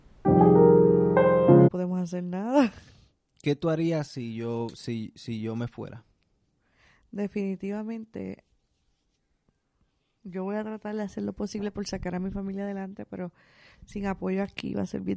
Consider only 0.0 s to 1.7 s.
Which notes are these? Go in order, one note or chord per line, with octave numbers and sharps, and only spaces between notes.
F2 C3 D#3 G3 G4
G#4
A#4
C5
C#3 F3 G#3